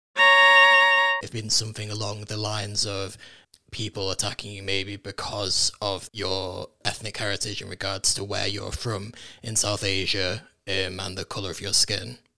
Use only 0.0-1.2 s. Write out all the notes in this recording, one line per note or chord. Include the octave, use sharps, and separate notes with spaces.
C#5 A#5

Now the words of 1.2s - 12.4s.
have been something along the lines of people attacking you maybe because of your ethnic heritage in regards to where you're from in South Asia um, and the colour of your skin.